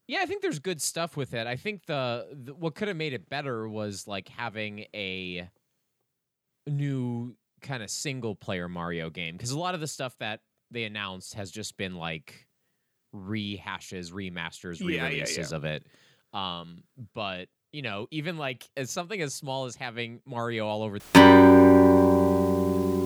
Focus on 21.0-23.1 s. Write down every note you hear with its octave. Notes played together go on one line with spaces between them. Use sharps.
F#2 G3 B5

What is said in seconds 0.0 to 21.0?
Yeah, I think there's good stuff with it. I think the, the what could have made it better was like having a new kind of single player Mario game because a lot of the stuff that they announced has just been like rehashes, remasters, Yeah, yeah, re-releases yeah. of it. Um, but you know, even like as something as small as having Mario all over